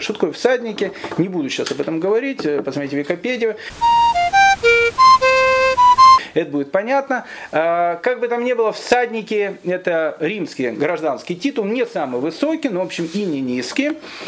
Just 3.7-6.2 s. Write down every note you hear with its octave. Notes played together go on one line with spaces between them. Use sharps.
A#5
F5
G5
A#4
C6
C5
B5
C6